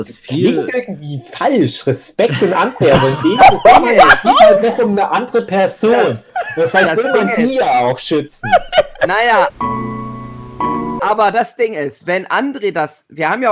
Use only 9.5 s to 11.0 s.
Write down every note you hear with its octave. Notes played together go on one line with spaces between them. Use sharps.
B2 F#3 A3 C#4 F4 B5 C#6
D#3 F#3 A#3 D4 B5 C#6